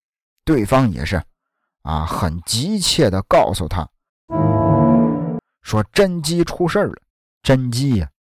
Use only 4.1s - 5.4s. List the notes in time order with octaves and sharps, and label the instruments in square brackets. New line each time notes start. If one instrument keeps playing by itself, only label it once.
[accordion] D#2 E4 [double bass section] G#2 D#3
[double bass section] D3 E3 A#3